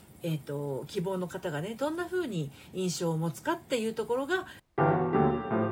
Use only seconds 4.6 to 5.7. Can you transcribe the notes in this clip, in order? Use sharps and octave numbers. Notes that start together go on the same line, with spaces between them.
G1 G2 E3 G4
F#4
D#2 D3 F#3 A3 G4
A2 F3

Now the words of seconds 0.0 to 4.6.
えーと、希望の方がねどんな風に印象を持つかっていうところが